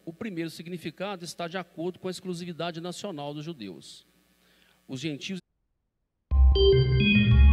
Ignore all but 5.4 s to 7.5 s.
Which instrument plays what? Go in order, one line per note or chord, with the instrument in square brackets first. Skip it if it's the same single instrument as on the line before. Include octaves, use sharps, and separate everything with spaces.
[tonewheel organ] C2
G4
C3
G#3
A#2
C#2